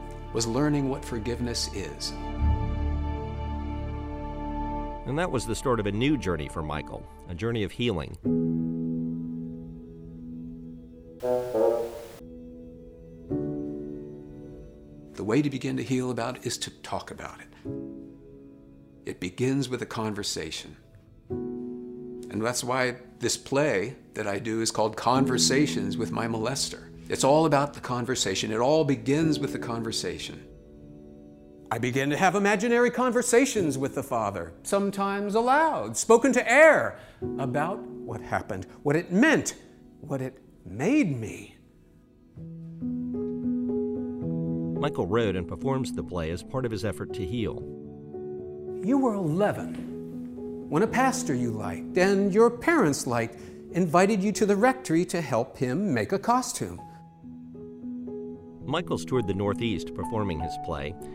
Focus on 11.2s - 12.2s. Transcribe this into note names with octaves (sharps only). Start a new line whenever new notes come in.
B2
A2
A#2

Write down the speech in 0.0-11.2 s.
was learning what forgiveness is. And that was the start of a new journey for Michael, a journey of healing.